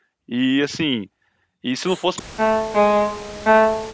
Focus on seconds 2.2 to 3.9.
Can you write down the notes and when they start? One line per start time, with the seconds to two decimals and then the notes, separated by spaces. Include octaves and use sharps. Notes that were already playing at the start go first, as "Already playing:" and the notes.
2.39 A3
2.75 G#3
3.46 A3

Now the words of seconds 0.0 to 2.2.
E assim, e se não fosse.